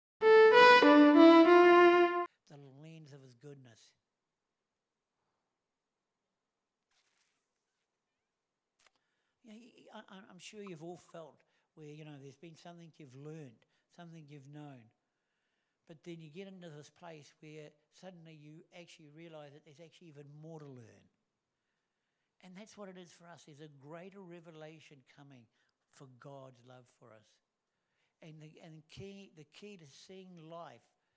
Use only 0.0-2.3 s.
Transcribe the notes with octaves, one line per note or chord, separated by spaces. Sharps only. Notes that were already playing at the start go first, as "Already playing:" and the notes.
A4
B4
D4
E4
F4